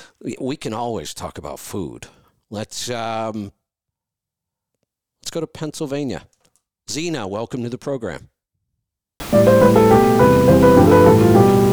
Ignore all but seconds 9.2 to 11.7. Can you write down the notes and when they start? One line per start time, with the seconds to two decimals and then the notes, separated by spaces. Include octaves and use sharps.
9.33 A2 G3 D5
9.47 C5
9.61 A2 G3 B4
9.76 A4
9.90 B2 A3 G4
10.19 E2 C3 G3 B4
10.48 E2 C3 E3 G3 C5
10.63 B4
10.77 G2 F3 A3 G4
10.87 A4
10.91 B4
11.06 A2 E3 G3 A4
11.21 F4
11.35 B2 G3 G4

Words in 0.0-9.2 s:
We- We can always talk about food. Let's um, let's go to Pennsylvania. Zena, welcome to the program.